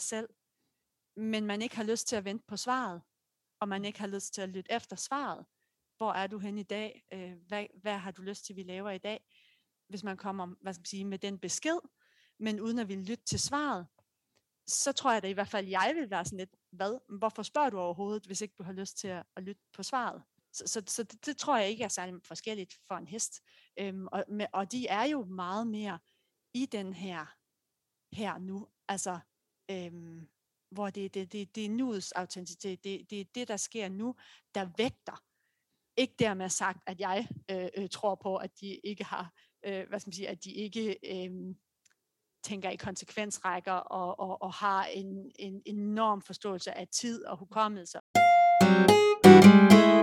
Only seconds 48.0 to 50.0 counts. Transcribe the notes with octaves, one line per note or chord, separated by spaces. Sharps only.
F5
F#3 G3 C4
G#4
G2 E3 G3 D4 F#4
G3 G#3
G#3 A3 E4 G#4